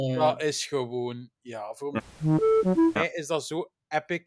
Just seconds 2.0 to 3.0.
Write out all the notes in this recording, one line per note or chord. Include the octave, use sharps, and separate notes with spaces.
D#3
A4
F#3
E4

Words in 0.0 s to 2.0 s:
Dat is gewoon, ja, voor Ja.